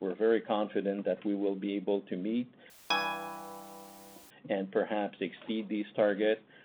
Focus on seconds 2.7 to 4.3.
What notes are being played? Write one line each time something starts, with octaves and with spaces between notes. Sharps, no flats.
G2 E3 G#5